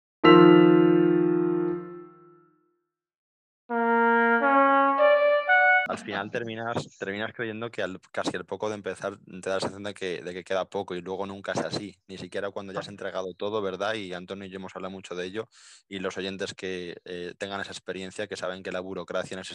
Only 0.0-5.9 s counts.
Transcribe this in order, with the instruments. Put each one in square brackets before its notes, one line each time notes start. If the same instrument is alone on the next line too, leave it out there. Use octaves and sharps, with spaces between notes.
[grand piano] D#3 F3 F4 E6 B6 F7
[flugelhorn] A#3
C#4
D5
F#5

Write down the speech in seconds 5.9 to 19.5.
al final terminas, terminas creyendo que al, casi al poco de empezar te da la sensación de que, de que queda poco y luego nunca es así, ni siquiera cuando ya has entregado todo, ¿verdad? Y Antonio y yo hemos hablado mucho de ello y los oyentes que eh, tengan esa experiencia, que saben que la burocracia en ese